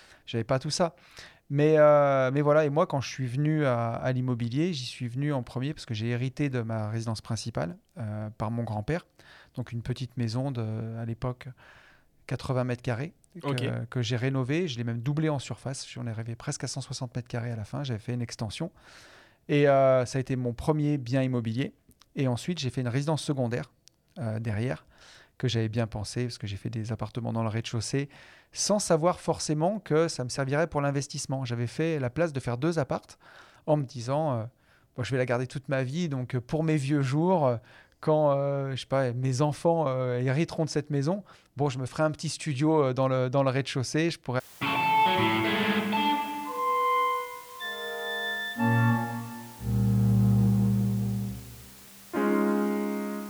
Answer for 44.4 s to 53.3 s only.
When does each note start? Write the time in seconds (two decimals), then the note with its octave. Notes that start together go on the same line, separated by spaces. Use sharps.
44.62 C#3 A4
44.76 A4
45.06 F#3
45.18 A2
45.45 G#3 A3
45.93 D4 A5
46.47 B4 C6
47.60 G#3 A#4 F5 A6
48.58 A#2 A#3 C#4 A5
49.60 C2 A#2
52.13 G#3 C#4 D#4 F4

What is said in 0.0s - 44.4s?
J'avais pas tout ça. Mais, euh, mais voilà, et moi, quand je suis venu à, l'immobilier, j'y suis venu en premier parce que j'ai hérité de ma résidence principale euh, par mon grand-père. Donc une petite maison de, à l'époque, 80 mètres carrés que, j'ai rénové. Je l'ai même doublé en surface. J'en ai rêvé presque à 160 mètres carrés à la fin. J'avais fait une extension. Et euh, ça a été mon premier bien immobilier. Et ensuite, j'ai fait une résidence secondaire euh, derrière que j'avais bien pensé parce que j'ai fait des appartements dans le rez-de-chaussée sans savoir forcément que ça me servirait pour l'investissement. J'avais fait la place de faire deux appartes en me disant euh, je vais la garder toute ma vie donc pour mes vieux jours quand euh, je sais pas, mes enfants euh, hériteront de cette maison, bon, je me ferai un petit studio euh, dans le, dans le rez-de-chaussée, je pourrais